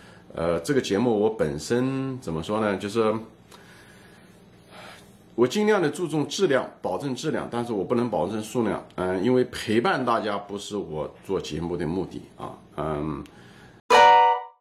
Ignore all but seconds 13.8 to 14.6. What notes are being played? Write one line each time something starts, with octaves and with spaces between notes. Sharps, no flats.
B4 D5 F#5 A#5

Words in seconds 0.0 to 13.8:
呃，这个节目我本身怎么说呢？就是我尽量的注重质量，保证质量，但是我不能保证数量，嗯，因为陪伴大家不是我做节目的目的啊，嗯，